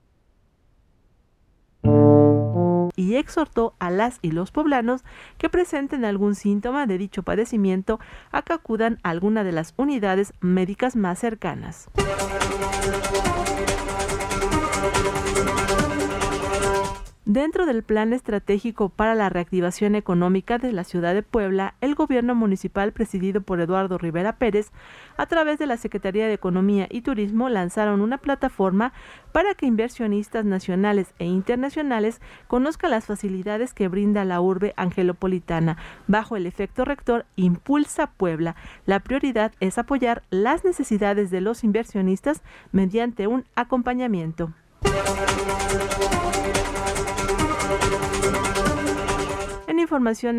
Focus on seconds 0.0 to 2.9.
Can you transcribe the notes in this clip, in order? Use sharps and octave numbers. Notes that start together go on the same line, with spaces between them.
A2 D3
F3